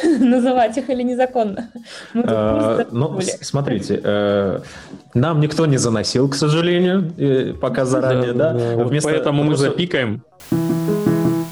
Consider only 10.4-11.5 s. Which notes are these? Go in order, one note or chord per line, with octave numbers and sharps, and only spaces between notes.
E3
E3
G#3
E3
E3